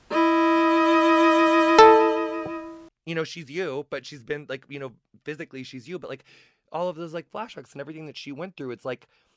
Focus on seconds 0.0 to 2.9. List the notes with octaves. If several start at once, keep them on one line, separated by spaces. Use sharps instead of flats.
E4 D#5
A4